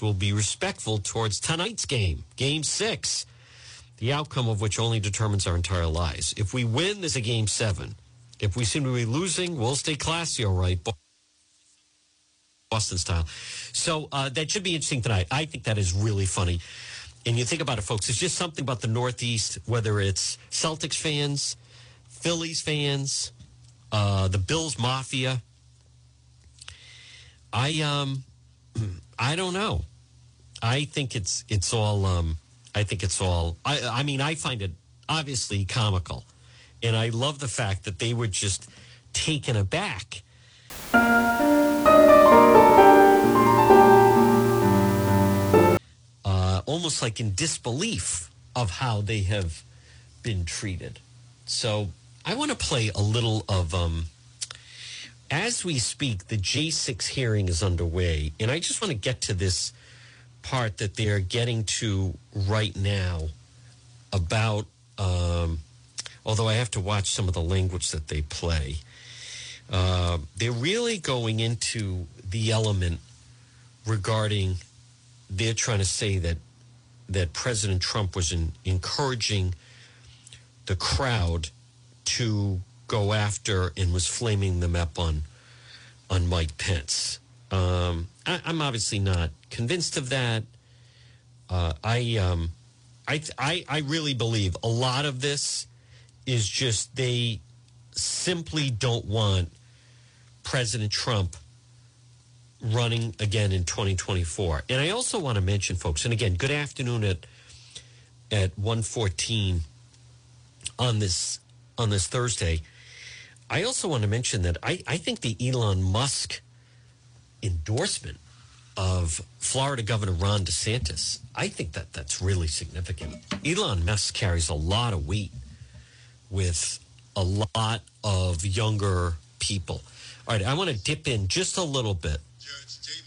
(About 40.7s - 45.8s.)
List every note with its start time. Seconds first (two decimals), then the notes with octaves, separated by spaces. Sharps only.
40.94 A#3 F5 F6
41.39 D4
41.86 D4 D#5 D#6
42.08 D5 D6
42.26 C6
42.31 A#3 A#4 A#5
42.55 A4 A5
42.77 D4 G4 G5
43.24 A#2
43.35 C6
43.46 A#5
43.58 A5
43.70 A#2 G4 G5
44.16 A#2
44.62 G2
45.07 G2
45.54 F3 A4 A5